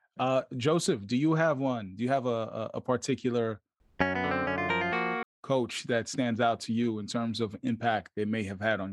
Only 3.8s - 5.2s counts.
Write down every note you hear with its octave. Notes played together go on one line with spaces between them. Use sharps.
F#2 C#4
B3
D3
C4
F#2 C#4
F4
F3 A#4
F4
A#3 F#4